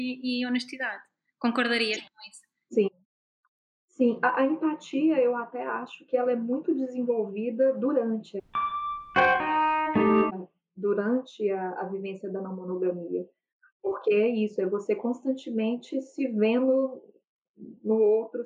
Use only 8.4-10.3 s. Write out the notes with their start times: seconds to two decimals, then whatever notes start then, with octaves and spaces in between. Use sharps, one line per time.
8.55 D6
9.16 F#4 C5 G5
9.40 D#4
9.95 A3 D#4 G4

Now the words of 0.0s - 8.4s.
e, e honestidade. Concordarias com isso? Sim. Sim, a, a, empatia eu até acho que ela é muito desenvolvida durante